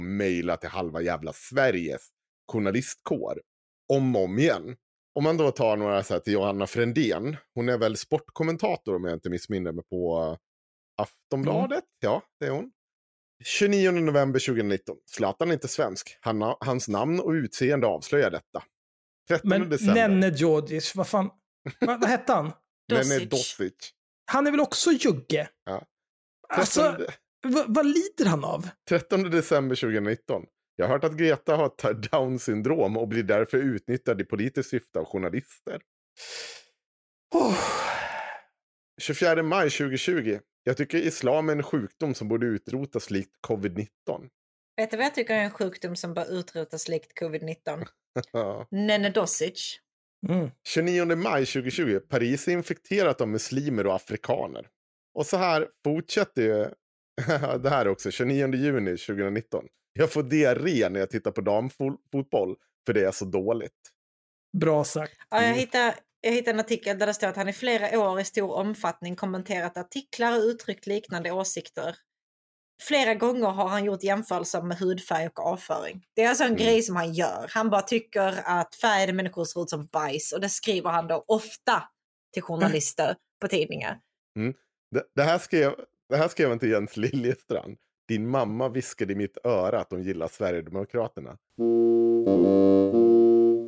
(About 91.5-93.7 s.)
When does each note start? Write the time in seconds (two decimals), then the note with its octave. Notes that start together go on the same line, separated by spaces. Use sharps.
91.59 A#2
92.26 G2
92.35 F2
92.44 G2
92.93 A#2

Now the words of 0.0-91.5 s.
mejlat till halva jävla Sveriges journalistkår. Om och om igen. Om man då tar några så här till Johanna Frändén. Hon är väl sportkommentator om jag inte missminner mig på Aftonbladet. Ja, det är hon. 29 november 2019. Zlatan är inte svensk. Han, hans namn och utseende avslöjar detta. 13 Men december. Nenne Djordjic, vad fan, vad, vad hette han? Nenne Dosic. Han är väl också jugge? Ja. Alltså, 13, vad, vad lider han av? 13 december 2019. Jag har hört att Greta har down syndrom och blir därför utnyttjad i politiskt syfte av journalister. Oh. 24 maj 2020. Jag tycker islam är en sjukdom som borde utrotas likt covid-19. Vet du vad jag tycker är en sjukdom som bör utrotas likt covid-19? Ja. Nene Dosic. Mm. 29 maj 2020. Paris är infekterat av muslimer och afrikaner. Och så här fortsätter ju det här också. 29 juni 2019. Jag får diarré när jag tittar på damfotboll. För det är så dåligt. Bra sagt. Ja, jag Mm. hittade, jag hittade en artikel där det står att han i flera år i stor omfattning kommenterat artiklar och uttryckt liknande åsikter. Flera gånger har han gjort jämförelser med hudfärg och avföring. Det är alltså en Mm. grej som han gör. Han bara tycker att färgade människor ser ut som bajs och det skriver han då ofta till journalister på tidningar. Det, det, här skrev, det här skrev inte Jens Liljestrand. Din mamma viskade i mitt öra att hon gillar Sverigedemokraterna.